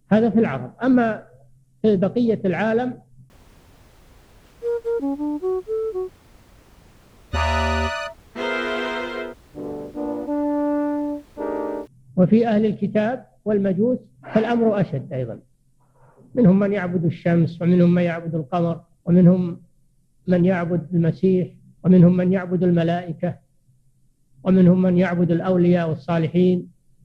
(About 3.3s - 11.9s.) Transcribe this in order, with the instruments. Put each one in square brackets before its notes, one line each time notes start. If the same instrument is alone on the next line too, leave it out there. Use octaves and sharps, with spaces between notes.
[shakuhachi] A#4
A#4
C#4
D4
F#4
A4
F#4
[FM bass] D#2 [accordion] D5 D#6 F#6 [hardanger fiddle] E5 A#5
[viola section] B3 F4 G#4 A#4 C5 E5
[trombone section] D2 G2 B2 D3
A#2 B3 D4
D4
A3 D4 D#4 G4 G#4 A#4